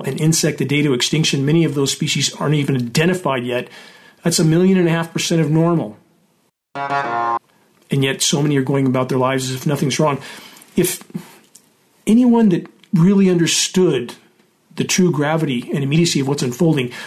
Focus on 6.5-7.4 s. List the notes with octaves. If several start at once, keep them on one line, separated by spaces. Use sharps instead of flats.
C#3
C#3
A#2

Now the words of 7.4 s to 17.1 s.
And yet, so many are going about their lives as if nothing's wrong. If anyone that really understood the true gravity and immediacy of what's unfolding,